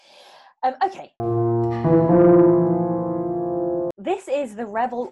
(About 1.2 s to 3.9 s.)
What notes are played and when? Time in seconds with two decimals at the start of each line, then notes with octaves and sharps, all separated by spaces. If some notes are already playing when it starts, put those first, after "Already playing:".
Already playing: A#2
1.84 E3
2.09 F3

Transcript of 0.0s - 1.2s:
um, okay,